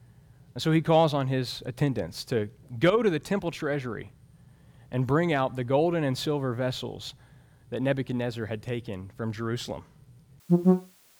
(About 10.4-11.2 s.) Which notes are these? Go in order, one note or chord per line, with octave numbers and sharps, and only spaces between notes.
F3
F#3